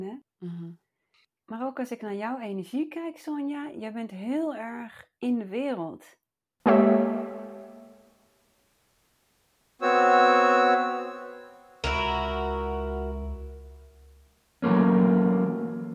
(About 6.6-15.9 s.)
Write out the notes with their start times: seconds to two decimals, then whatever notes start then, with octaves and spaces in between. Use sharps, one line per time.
6.66 G#3 A#3 G4 A4 C#5 E5
9.82 B3 C4 F#4 C#5 E6
11.84 C#2 E4 F#4 A#4
14.62 E3 F#3 A3 A#3 C#4